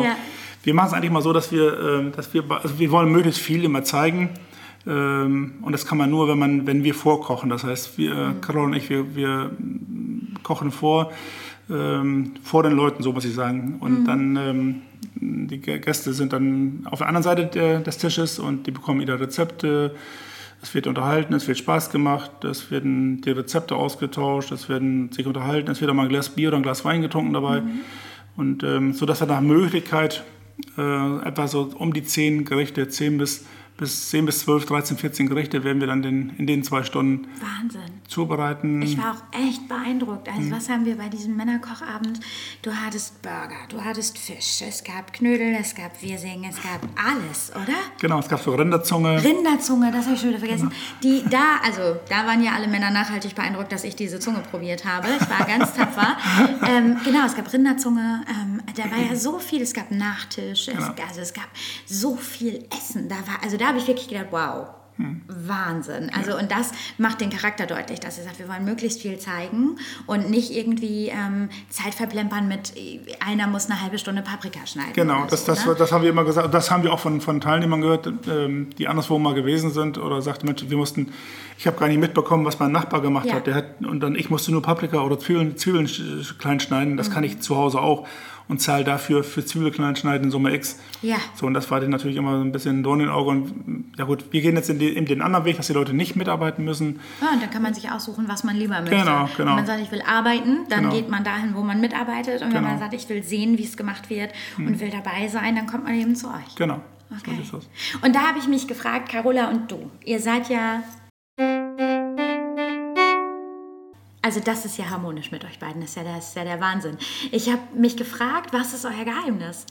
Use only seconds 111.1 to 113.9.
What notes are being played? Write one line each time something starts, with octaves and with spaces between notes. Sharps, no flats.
C4
C4
D4
D4
F#4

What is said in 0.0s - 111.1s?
Ja. Wir machen es eigentlich mal so, dass wir, ähm, dass wir, also wir wollen möglichst viel immer zeigen. Ähm, und das kann man nur, wenn man, wenn wir vorkochen. Das heißt, wir, mhm. Carola und ich, wir, wir kochen vor, ähm, vor den Leuten, so muss ich sagen. Und mhm. dann die Gäste sind dann auf der anderen Seite der, des Tisches und die bekommen ihre Rezepte. Es wird unterhalten, es wird Spaß gemacht, es werden die Rezepte ausgetauscht, es werden sich unterhalten, es wird auch mal ein Glas Bier oder ein Glas Wein getrunken dabei. Mhm. Und ähm, so dass wir nach Möglichkeit äh, etwa so um die zehn Gerichte, zehn bis bis 10 bis 12, 13, 14 Gerichte werden wir dann den, in den zwei Stunden Wahnsinn. zubereiten. Ich war auch echt beeindruckt. Also mhm. was haben wir bei diesem Männerkochabend? Du hattest Burger, du hattest Fisch, es gab Knödel, es gab Wirsing, es gab alles, oder? Genau, es gab so Rinderzunge. Rinderzunge, das habe ich schon wieder vergessen. Genau. Die da, also da waren ja alle Männer nachhaltig beeindruckt, dass ich diese Zunge probiert habe. Ich war ganz tapfer. ähm, genau, es gab Rinderzunge, ähm, da war ja so viel, es gab Nachtisch, genau. es, also es gab so viel Essen. Da war, also da habe ich wirklich gedacht, wow, hm. Wahnsinn. Also ja. und das macht den Charakter deutlich, dass er sagt, wir wollen möglichst viel zeigen und nicht irgendwie ähm, Zeit verplempern mit einer muss eine halbe Stunde Paprika schneiden. Genau, das, so, das, ne? das haben wir immer gesagt. Das haben wir auch von, von Teilnehmern gehört, ähm, die anderswo mal gewesen sind oder sagten, Mensch, wir mussten, ich habe gar nicht mitbekommen, was mein Nachbar gemacht ja. hat. Der hat und dann ich musste nur Paprika oder Zwiebeln, Zwiebeln klein schneiden. Das mhm. kann ich zu Hause auch und zahle dafür für Zwiebel klein schneiden Summe X. Ja. So, und das war dann natürlich immer so ein bisschen Dorn in Auge. Und ja gut, wir gehen jetzt in, die, in, den anderen Weg, dass die Leute nicht mitarbeiten müssen. Ja, und dann kann man sich aussuchen, was man lieber möchte. Genau, genau. Wenn man sagt, ich will arbeiten, dann genau. geht man dahin, wo man mitarbeitet. Und wenn genau. man sagt, ich will sehen, wie es gemacht wird hm. und will dabei sein, dann kommt man eben zu euch. Genau. Okay. Und da habe ich mich gefragt, Carola und du, ihr seid ja